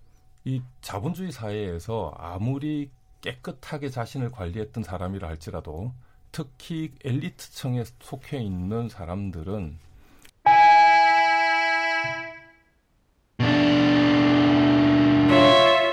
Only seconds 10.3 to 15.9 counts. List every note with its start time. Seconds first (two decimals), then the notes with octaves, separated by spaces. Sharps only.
10.46 E4 G#5
13.40 B2 D4
15.28 F4 C#5 E5